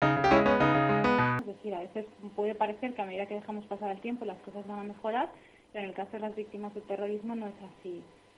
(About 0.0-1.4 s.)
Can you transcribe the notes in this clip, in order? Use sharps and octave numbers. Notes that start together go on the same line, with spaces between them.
C#3 D#4
C#3
G4
G#3 C#4 E4
B3 C#4
C#3 D#4
C#3
G#3
B3
B2